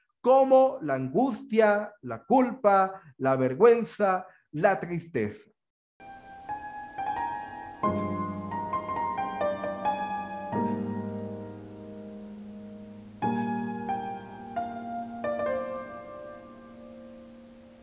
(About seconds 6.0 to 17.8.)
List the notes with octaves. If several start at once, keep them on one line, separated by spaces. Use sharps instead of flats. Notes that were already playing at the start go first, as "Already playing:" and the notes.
Already playing: G5
G#5
G5
G#5
A#5
G2 F3 G#3 C6
A#5
C6
C6
A#5
G5
D5
D5
G#5
G#2 G3 A#3 A#5
A#2 G3 A#3 G#5
G5
F5
D5
D5
C5